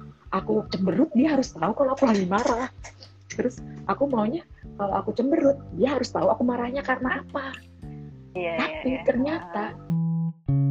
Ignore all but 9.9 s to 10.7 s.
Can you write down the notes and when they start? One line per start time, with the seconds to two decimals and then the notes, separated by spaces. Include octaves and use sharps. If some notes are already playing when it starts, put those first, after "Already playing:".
Already playing: E3
10.48 C#3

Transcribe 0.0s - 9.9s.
Aku cemberut dia harus tahu kalau aku lagi marah. Terus aku maunya kalau aku cemberut dia harus tahu aku marahnya karena apa. Iya tapi iya. ternyata